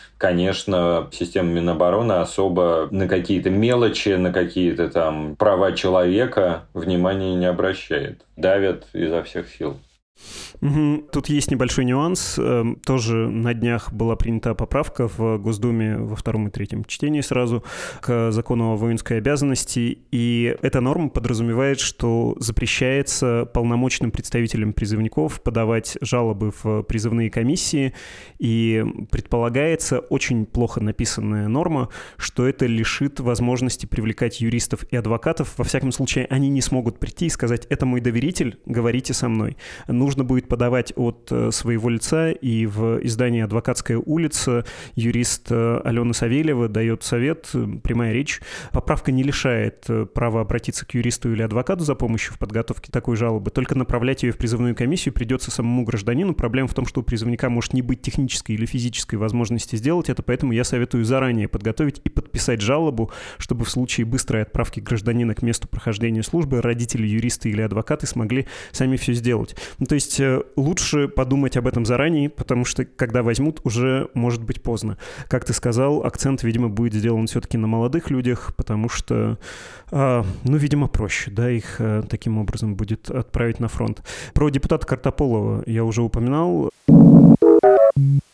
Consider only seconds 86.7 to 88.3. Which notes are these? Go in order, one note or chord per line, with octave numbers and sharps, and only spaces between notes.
D3 E3 F3 A3 A#3 C#4
E4 G#4 A#4
G4 D#5 F#5
C#5 E5
C#3